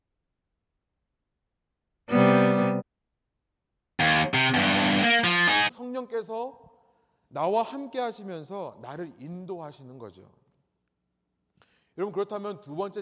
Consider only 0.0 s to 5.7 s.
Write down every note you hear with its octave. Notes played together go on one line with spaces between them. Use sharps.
C3 G3 B3
D#2
C3
E2 G2
A#3
F3
D#4 G#4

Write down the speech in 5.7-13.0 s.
성령께서 나와 함께 하시면서 나를 인도하시는 거죠. 여러분 그렇다면 두 번째